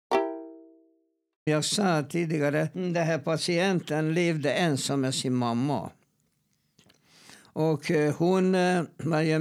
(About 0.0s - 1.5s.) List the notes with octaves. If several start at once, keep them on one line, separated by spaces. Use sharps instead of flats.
E4 G4 A#4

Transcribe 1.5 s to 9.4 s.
jag sa tidigare, den här patienten levde ensam med sin mamma. Och eh, hon var en